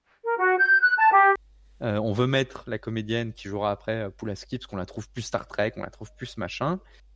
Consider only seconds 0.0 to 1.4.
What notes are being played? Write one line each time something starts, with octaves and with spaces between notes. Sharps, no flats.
A#4
F#4
G6
F#6
A5
G4